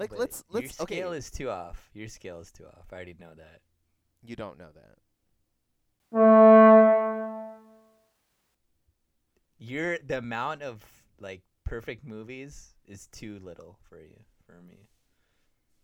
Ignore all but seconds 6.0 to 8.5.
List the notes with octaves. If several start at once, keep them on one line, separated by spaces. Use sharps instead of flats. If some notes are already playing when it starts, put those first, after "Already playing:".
A3